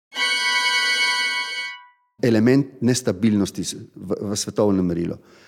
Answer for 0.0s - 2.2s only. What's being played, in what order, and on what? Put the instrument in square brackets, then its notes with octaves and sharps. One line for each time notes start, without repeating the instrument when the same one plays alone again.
[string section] B5 C#6 F#6 G6 C#7